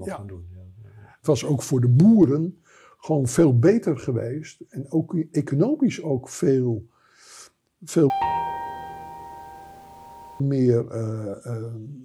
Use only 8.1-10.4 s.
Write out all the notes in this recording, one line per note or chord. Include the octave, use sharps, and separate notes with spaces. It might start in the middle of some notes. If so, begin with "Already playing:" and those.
Already playing: G5
A#5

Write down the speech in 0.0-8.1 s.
wat gaan doen. Het was ook voor de boeren gewoon veel beter geweest. En ook economisch ook veel, veel